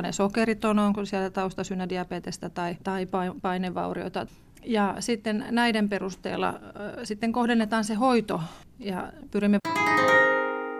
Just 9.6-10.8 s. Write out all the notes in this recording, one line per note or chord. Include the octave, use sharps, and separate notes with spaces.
E4
G#4
D#4
C4
A#4